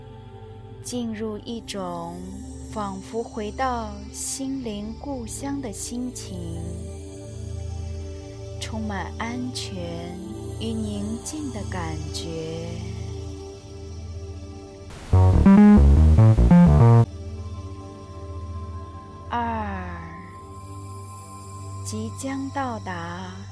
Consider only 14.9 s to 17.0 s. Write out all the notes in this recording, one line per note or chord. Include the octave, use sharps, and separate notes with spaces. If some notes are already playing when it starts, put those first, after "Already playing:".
F#2
D1
G3
G#3
C#2
D#2
A2
A#1
F3
D2
A#2